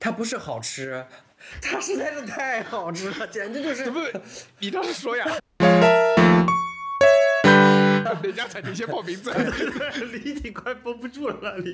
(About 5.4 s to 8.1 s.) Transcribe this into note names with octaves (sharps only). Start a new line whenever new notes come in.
F3 G#3 C#5 F5
A#4 E5 A5
D#2 F3 A3
C#6
C#5 E5
D3 G3 B4 B5 G6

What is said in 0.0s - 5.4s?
它不是好吃，它实在是太好吃了，简直就是不是，你倒是说呀，